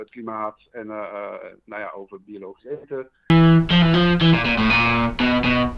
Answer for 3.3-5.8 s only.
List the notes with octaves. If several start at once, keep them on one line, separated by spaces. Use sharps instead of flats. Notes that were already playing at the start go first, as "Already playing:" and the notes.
Already playing: E3
F3
E3
F3
E3
A#2
A#2
A2
A#2
B2
B2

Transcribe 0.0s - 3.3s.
het klimaat en nou ja, over biologisch eten.